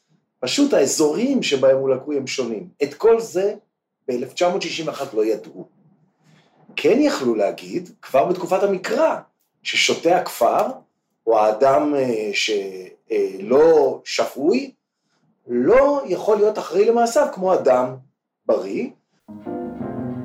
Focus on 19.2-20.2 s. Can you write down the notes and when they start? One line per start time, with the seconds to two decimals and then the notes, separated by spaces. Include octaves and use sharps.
19.28 G#2
19.46 F3 B3 D4 F4
19.63 D2
19.80 C3 G#3 C4 F4
19.98 B2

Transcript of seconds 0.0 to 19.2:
פשוט האזורים שבהם הוא לקוי הם שונים. את כל זה ב-1961 לא ידעו. כן יכלו להגיד, כבר בתקופת המקרא, ששותה הכפר, או האדם אה, שלא שפוי, לא יכול להיות אחראי למעשיו כמו אדם בריא,